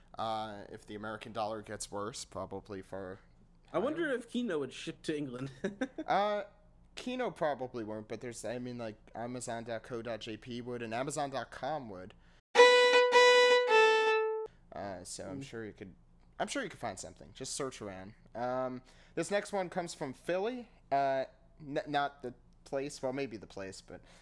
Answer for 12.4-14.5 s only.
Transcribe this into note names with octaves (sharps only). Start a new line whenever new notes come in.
B4
B4
A4